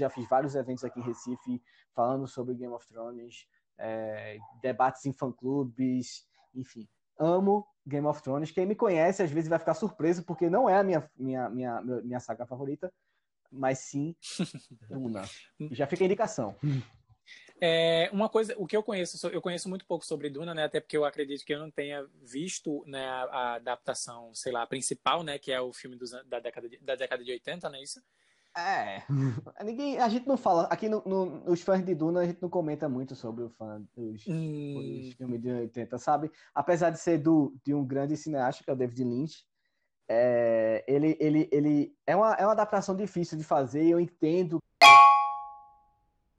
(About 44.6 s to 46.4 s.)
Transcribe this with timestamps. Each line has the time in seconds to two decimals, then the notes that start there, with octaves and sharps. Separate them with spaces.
44.82 F5 G#5 C#6 D7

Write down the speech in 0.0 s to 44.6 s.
Já fiz vários eventos aqui em Recife falando sobre Game of Thrones, é, debates em fã-clubes, enfim. Amo Game of Thrones. Quem me conhece às vezes vai ficar surpreso porque não é a minha, minha, minha, minha saga favorita, mas sim Duna. Já fica a indicação. É, uma coisa, o que eu conheço, eu conheço muito pouco sobre Duna, né? Até porque eu acredito que eu não tenha visto né, a, a adaptação, sei lá, principal, né? Que é o filme dos, da, década de, da década de 80, não é isso? É. Ninguém, a gente não fala. Aqui no, no, nos fãs de Duna, a gente não comenta muito sobre o fã dos, hum. dos filmes de 80, sabe? Apesar de ser do, de um grande cineasta, que é o David Lynch. É, ele, ele, ele é, uma, é uma adaptação difícil de fazer, eu entendo o